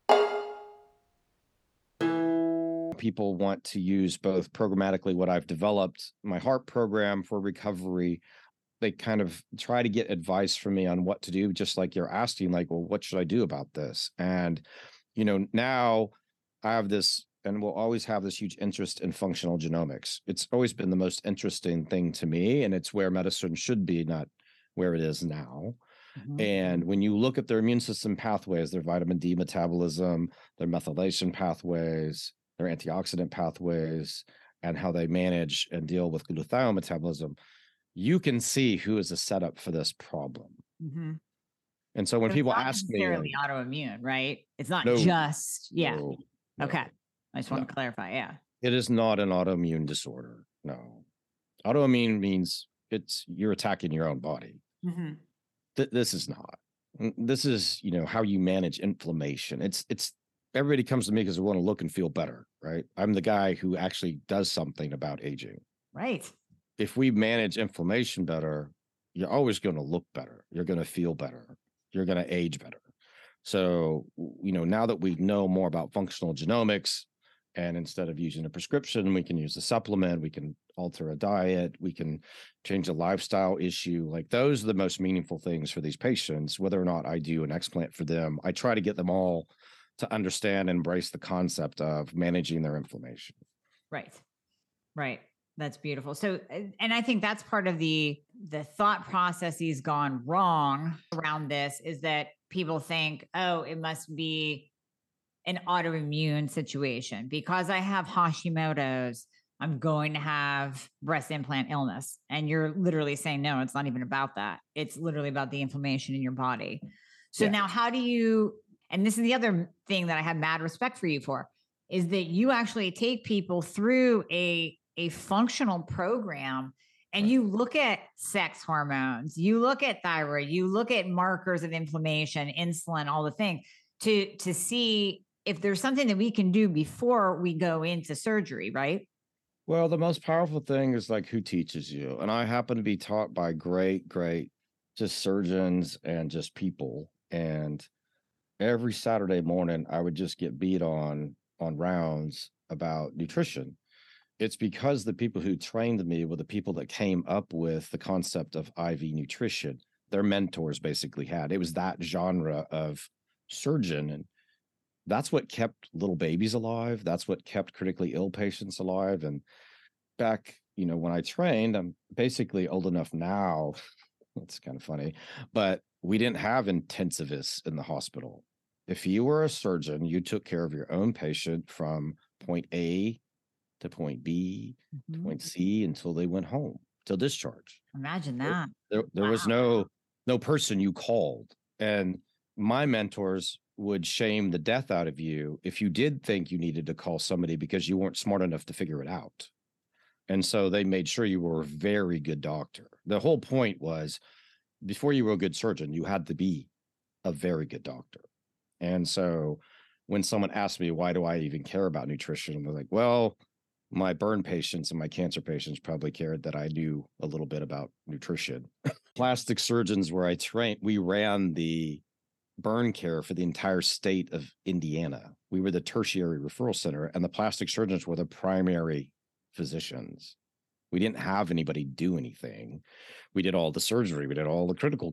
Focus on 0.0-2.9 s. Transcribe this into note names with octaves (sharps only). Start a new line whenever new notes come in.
G#4 F5
E3